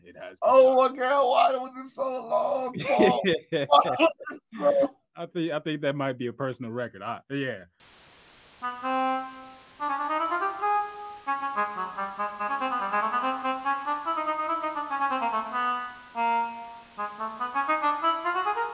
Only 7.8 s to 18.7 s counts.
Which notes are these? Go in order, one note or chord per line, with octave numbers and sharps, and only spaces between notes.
B3
C4
D4
C#4
D4
D#4
E4
F4
G4
G#4
C#4
C#4
G#3
F#3
G3
G#3
G#3
C#4
C4
B3
G3
G#3
A3
B3
C4
C4
C#4
D4
E4
D#4
D#4
D#4
E4
D#4
D4
C#4
C#4
C4
A#3
A3
B3
A#3
G#3
A3
B3
C#4
D#4
D4
E4
F4
F#4
G#4
A#4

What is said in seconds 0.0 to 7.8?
It has Oh my god, why was it so long? I think I think that might be a personal record. I, yeah.